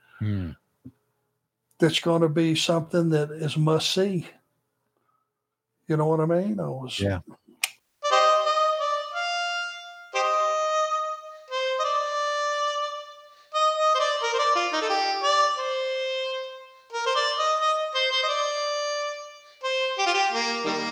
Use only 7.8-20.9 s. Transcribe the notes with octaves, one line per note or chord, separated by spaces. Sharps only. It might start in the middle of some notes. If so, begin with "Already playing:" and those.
D5
G4 C5 D#5
D#5
D5
F5
G4 C5 D#5
C5
D#5
D5
D#5
D#5
C5
D5
A#4
C5
D5
F4
D#4
A4
G4
D5
C5
A#4
C5
D5
D#5
D#5
C5
C5
D#5
D5
C5
G4
F4
G4
A#3
D#3 G3 A#3